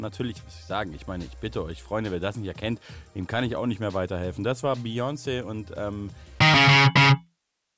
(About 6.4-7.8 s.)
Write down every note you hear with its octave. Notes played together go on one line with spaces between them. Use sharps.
D#3
C#3
C#3
C#3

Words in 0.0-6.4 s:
natürlich, was ich sagen, ich meine, ich bitte euch, Freunde, wer das nicht erkennt, dem kann ich auch nicht mehr weiterhelfen. Das war Beyoncé und ähm,